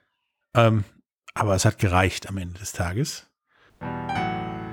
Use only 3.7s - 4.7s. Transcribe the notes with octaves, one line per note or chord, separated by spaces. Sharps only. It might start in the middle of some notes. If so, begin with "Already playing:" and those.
E2 B2 G3
G5
A1 A2 F#3 F#5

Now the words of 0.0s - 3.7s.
ähm, aber es hat gereicht am Ende des Tages.